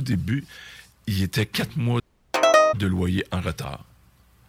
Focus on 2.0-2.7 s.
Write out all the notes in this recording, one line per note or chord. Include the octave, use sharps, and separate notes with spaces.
C3 D#3
E5
D#5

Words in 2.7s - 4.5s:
de loyer en retard.